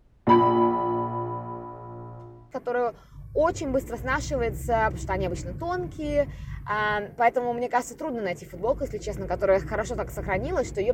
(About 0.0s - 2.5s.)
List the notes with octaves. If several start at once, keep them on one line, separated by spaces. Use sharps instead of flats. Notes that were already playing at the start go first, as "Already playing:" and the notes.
A#1 B5